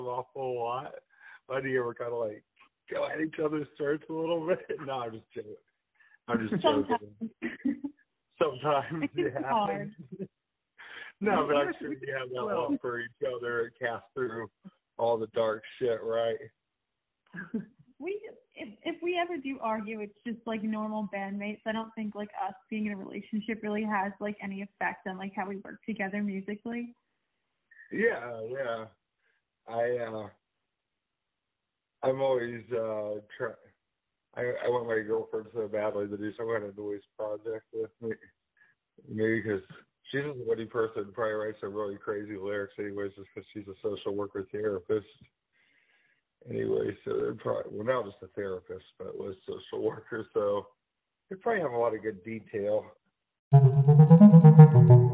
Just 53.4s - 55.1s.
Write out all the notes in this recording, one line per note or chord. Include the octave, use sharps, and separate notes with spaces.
C#3
C3
C#3
D3
D#3
E3
G#3
E3
D#3
D#3
B2
B2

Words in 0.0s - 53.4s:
awful lot. Why do you ever kind of like go at each other's throats a little bit? No i'm just joking. I'm just joking. Sometimes it happens hard. no but i'm sure you have that love for each other and cast through all the dark shit right we if if we ever do argue, it's just like normal bandmates. I don't think like us being in a relationship really has like any effect on like how we work together musically. Yeah, yeah. I uh I'm always uh try I I want my girlfriend so badly to do some kind of noise project with me. Maybe because she's a witty person, probably writes some really crazy lyrics anyways, just because she's a social worker therapist. Anyway, so they're probably well not just a therapist, but was social worker, so they probably have a lot of good detail